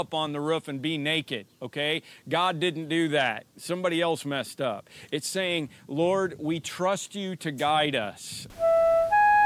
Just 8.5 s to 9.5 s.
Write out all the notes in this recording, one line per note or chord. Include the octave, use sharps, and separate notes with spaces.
E5
G#5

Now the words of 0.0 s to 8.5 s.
up on the roof and be naked, okay? God didn't do that. Somebody else messed up. It's saying, Lord, we trust you to guide us,